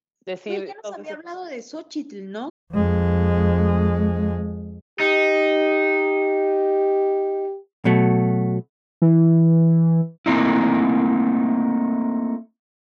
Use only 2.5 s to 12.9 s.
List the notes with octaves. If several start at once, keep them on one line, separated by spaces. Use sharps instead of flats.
F2 G#3
D#4 G4
B2 F#3 A3
E3
A3 A#3 C4 D#4 E4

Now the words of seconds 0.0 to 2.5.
decir... ya nos había hablado de Xochitl, ¿no?